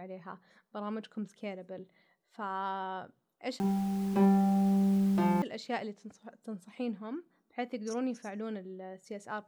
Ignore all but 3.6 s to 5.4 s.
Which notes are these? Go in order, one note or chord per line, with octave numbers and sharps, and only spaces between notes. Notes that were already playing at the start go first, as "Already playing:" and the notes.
Already playing: G3
G3
F3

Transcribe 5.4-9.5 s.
الأشياء اللي تنصح تنصحينهم بحيث يقدرون يفعلون CSR